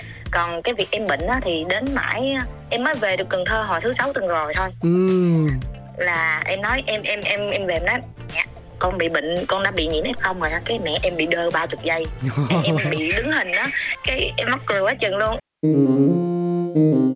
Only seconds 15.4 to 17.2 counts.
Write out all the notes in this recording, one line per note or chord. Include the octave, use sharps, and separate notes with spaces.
D#3
C#3
C3
C#3
F3
D#3
C3